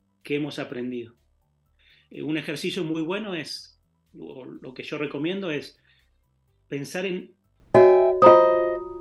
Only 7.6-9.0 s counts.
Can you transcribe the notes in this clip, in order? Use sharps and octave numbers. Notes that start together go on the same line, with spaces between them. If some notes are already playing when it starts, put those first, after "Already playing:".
F#4 C#5 D#5 E5 G5 G#5
F4 C5 D#5 A#5 D#6